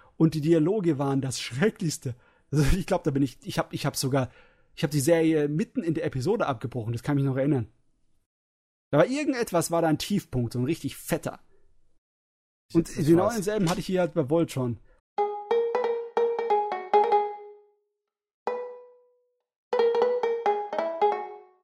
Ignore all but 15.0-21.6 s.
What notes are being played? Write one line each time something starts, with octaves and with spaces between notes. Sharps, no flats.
G#4
A#4
B4
A#4
A#4
A#4
G#4
F#4
G#4
A#4
G#4
B4
B4
A#4
A#4
B4
A#4
G#4
D#4
E4
G#4
F#4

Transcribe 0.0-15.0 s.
Und die Dialoge waren das Schrecklichste. Also ich glaube, da bin ich, ich habe ich hab sogar, ich habe die Serie mitten in der Episode abgebrochen, das kann mich noch erinnern. Aber irgendetwas war da ein Tiefpunkt, so ein richtig fetter. Und genau denselben hatte ich hier halt bei Voltron.